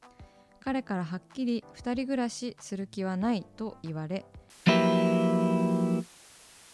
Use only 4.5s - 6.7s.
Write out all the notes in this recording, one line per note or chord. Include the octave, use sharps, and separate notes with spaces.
F3 F#3 A#3 E4 G4 B4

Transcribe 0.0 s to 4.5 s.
彼からはっきり2人暮らしする気はないと言われ